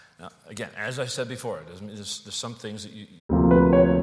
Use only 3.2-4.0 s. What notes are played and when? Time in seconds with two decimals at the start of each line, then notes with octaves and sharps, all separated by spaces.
3.29 D2 C3 F3 A#3
3.51 B4
3.73 C#5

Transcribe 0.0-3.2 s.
now, again, as I said before, there's, there's some things that you,